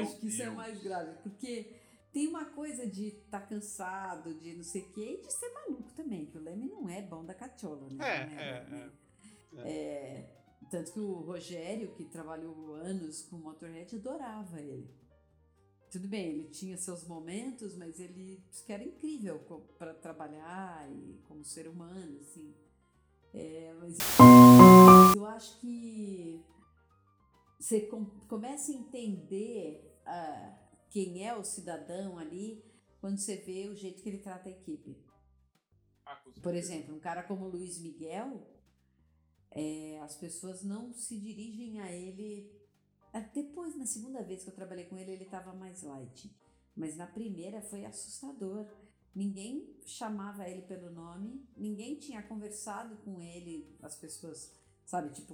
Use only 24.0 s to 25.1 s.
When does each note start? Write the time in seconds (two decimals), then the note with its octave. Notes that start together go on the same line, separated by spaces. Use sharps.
24.20 B2 C6
24.59 F#3 C6
24.88 D6